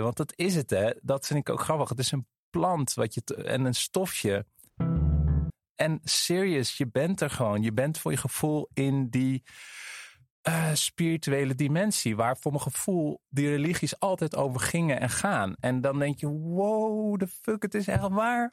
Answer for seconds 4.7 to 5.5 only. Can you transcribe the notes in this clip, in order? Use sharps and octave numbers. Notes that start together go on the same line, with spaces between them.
C3 E3
D2
D2
C3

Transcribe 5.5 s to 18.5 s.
En serious, je bent er gewoon. Je bent voor je gevoel in die eh, spirituele dimensie. Waar voor mijn gevoel die religies altijd over gingen en gaan. En dan denk je, wow, de fuck, het is echt waar.